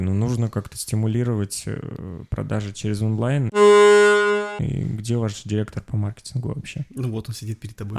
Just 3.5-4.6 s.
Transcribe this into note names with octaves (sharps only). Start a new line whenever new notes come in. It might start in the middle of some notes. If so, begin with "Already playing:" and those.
G#3